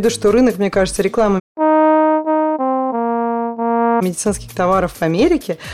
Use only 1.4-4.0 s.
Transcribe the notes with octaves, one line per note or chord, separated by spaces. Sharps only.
D#4
D#4
C4
A#3
A#3